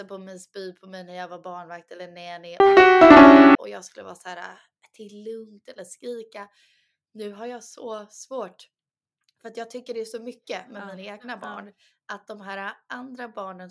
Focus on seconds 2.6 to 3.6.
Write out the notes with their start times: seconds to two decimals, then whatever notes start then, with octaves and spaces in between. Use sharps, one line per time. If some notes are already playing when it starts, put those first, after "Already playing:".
Already playing: G4
2.77 F#4
3.01 E4
3.10 D4
3.17 C#4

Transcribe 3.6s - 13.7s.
och jag skulle vara så här till lugnt eller skrika. Nu har jag så svårt för att jag tycker det är så mycket med ja. mina egna barn. Att de här andra barnen